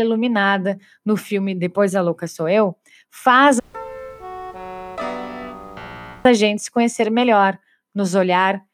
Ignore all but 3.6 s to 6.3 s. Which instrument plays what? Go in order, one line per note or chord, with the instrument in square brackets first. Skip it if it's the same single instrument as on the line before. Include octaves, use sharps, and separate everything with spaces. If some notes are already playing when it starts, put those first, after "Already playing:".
[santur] A4 [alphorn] C5
[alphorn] F#4
F#3
[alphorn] G2 [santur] F#3 D#6 [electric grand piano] B3 D5 E5
[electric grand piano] A#1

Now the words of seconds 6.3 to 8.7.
a gente se conhecer melhor, nos olhar